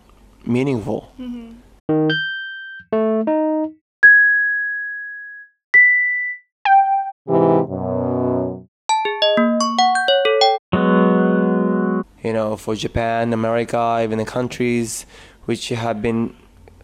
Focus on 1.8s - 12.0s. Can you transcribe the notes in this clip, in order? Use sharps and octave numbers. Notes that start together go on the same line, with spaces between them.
D#3
G6
A3
D#4
G#6
B6
G5
G#2 C3 E3 G4
F#2 B2
A5
G#4
D#5
A#3
C#6
F#5
G6
C#5
A4
G5
F#3 G#3 B3